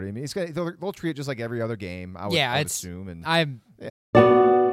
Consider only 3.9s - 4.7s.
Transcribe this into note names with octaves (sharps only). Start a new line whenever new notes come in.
B3 F#4 D5